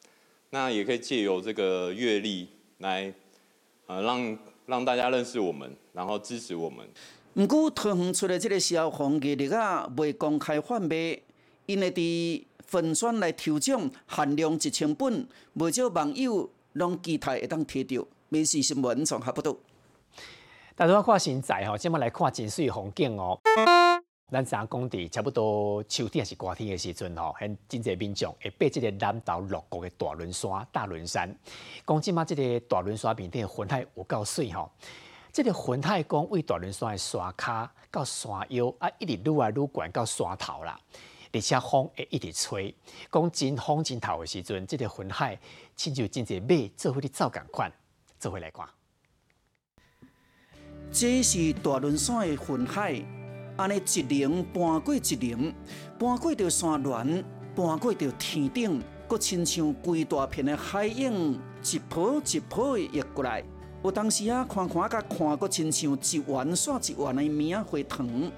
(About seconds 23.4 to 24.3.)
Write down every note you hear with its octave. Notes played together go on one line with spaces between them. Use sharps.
A4
A3
F4